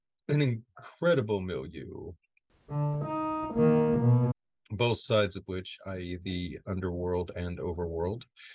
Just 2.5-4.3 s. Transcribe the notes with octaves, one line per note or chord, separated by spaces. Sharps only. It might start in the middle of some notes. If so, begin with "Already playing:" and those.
D3
D#4
D#3 A#3
B2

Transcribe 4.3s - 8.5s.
both sides of which, i.e., the underworld and overworld,